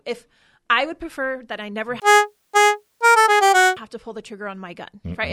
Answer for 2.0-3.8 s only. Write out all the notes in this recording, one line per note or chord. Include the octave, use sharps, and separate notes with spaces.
G#4
G#4
A#4
A4
G#4
G4
F#4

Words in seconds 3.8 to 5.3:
have to pull the trigger on my gun, right?